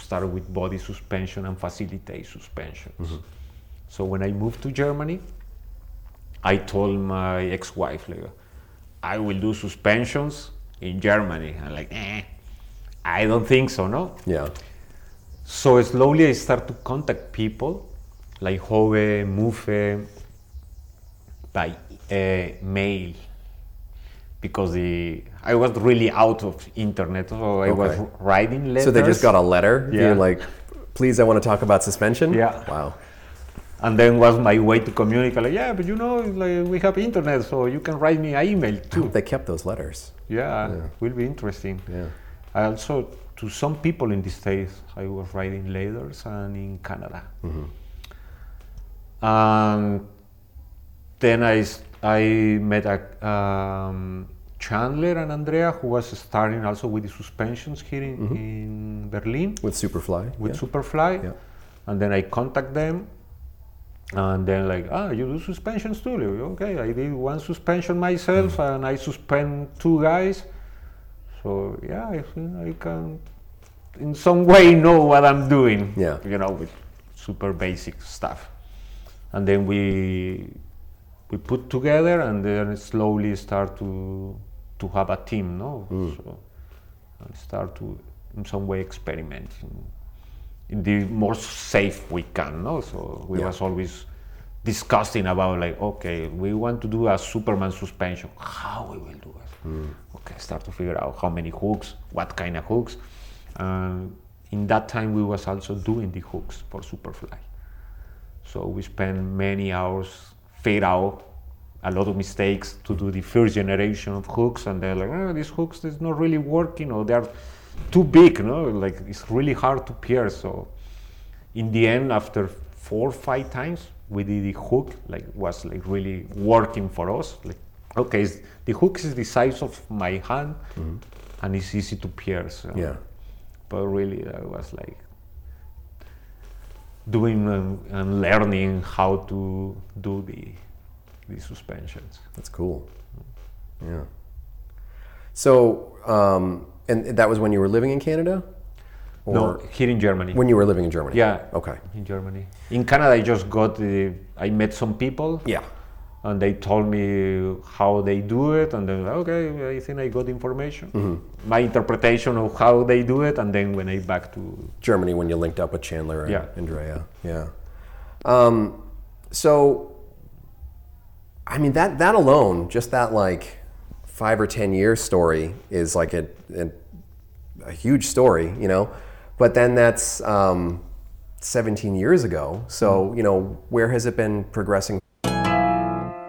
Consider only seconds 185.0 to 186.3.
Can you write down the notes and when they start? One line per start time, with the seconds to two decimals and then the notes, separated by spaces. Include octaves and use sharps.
185.24 B1 E3 G#5
185.45 F3 E4 E5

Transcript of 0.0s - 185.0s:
start with body suspension and facilitate suspensions. So when I moved to Germany, I told my ex-wife, like, I will do suspensions in Germany. I'm like, eh, I don't think so, no? Yeah. So slowly I start to contact people like Hove, Move, by uh, mail because the I was really out of internet, so I was writing letters. So they just got a letter Yeah. being like, please, I want to talk about suspension? Yeah. Wow. and then was my way to communicate. Like, yeah, but you know, like we have internet, so you can write me an email too. They kept those letters. Yeah, will be interesting. Yeah. I also to some people in the states, I was writing letters, and in Canada. And then I, I met a, um, Chandler and Andrea, who was starting also with the suspensions here in, in Berlin With Superfly. with yeah. Superfly, Yeah. and then I contact them, and then like, ah, you do suspensions too? Okay, I did one suspension myself, and I suspend two guys. So yeah, I think I can, in some way, know what I'm doing. Yeah. You know, with super basic stuff. And then we we put together and then slowly start to to have a team no? Mm. So and start to in some way experiment in, in the more safe we can no? So we Yeah. was always discussing about like okay we want to do a superman suspension. How we will do it? Mm. Okay start to figure out how many hooks what kind of hooks. And in that time we was also doing the hooks for superfly so we spent many hours figure out a lot of mistakes to do the first generation of hooks, and they're like, oh, these hooks is not really working, or they're too big, no? Like it's really hard to pierce. So in the end, after four or five times, we did the hook, like was like really working for us. Like, okay, the hook is the size of my hand, mm-hmm. and it's easy to pierce. so- Yeah. but really I was like doing um, and learning how to do the the suspensions. That's cool. Yeah. So, um, and that was when you were living in Canada? Or no, here in Germany. when you were living in Germany? yeah. Okay. In Germany. In Canada, I just got the. I met some people. Yeah. And they told me how they do it, and then okay, I think I got information, Mm-hmm. my interpretation of how they do it, and then when I back to Germany when you linked up with Chandler and Yeah. Andrea. Yeah. Um, so, I mean that that alone, just that like five or ten year story is like a, a, a huge story, you know. But then that's um, 17 years ago. So you know, where has it been progressing